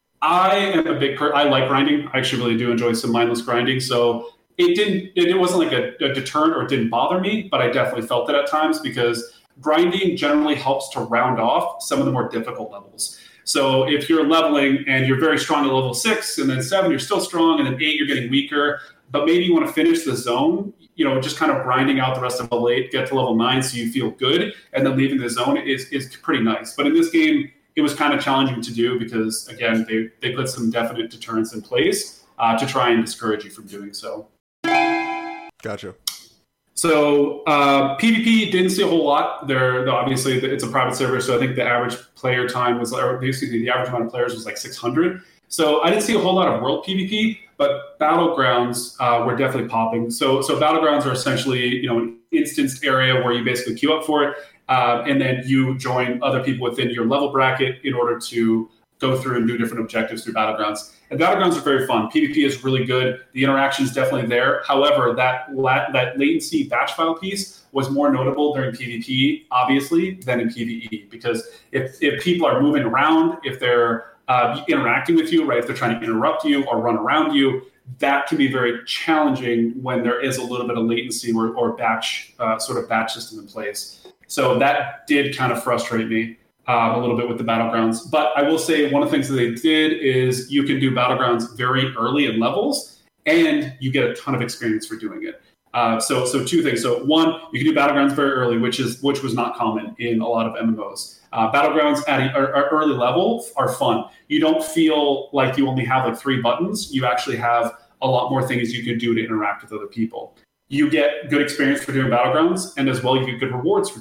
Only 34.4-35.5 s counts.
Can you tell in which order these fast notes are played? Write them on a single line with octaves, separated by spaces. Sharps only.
E4 F5 G5 G#5